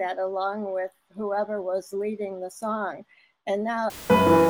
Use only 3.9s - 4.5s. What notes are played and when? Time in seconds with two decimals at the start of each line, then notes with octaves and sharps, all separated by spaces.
4.10 F#2 B4
4.26 E3